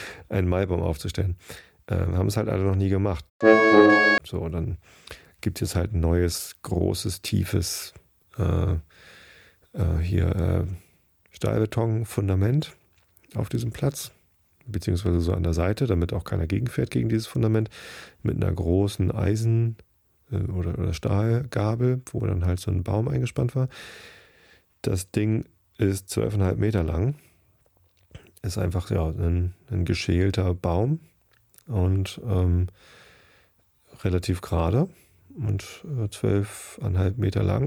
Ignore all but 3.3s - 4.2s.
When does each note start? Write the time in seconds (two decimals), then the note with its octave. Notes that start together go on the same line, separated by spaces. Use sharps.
3.43 A2 C#5
3.72 G#2
3.88 C#5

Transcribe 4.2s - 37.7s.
So, dann gibt es halt ein neues, großes, tiefes äh, äh, hier äh, Stahlbeton-Fundament auf diesem Platz, beziehungsweise so an der Seite, damit auch keiner gegenfährt gegen dieses Fundament, mit einer großen Eisen- äh, oder, oder Stahlgabel, wo dann halt so ein Baum eingespannt war. Das Ding ist 12,5 Meter lang. Ist einfach ja, ein, ein geschälter Baum und ähm, relativ gerade und äh, 12,5 Meter lang.